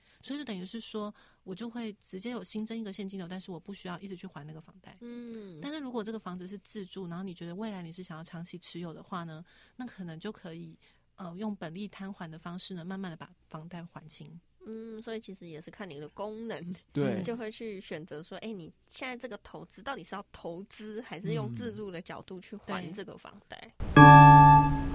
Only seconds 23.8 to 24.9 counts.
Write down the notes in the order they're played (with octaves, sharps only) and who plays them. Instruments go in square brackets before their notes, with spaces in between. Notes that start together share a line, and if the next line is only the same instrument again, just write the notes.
[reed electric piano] D3 D6 G#6 [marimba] C#4 [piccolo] A5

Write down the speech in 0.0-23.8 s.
所以就等于是说，我就会直接有新增一个现金流，但是我不需要一直去还那个房贷。嗯，但是如果这个房子是自住，然后你觉得未来你是想要长期持有的话呢，那可能就可以呃用本利摊还的方式呢，慢慢的把房贷还清。嗯，所以其实也是看你的功能， 对， 就会去选择说，哎，你现在这个投资到底是要投资，还是用自住的角度去还这个房贷？